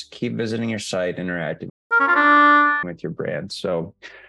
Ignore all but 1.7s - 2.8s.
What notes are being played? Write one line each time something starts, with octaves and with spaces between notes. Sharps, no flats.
A#4
C#4
F4
D4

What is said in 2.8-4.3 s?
with your brand. So,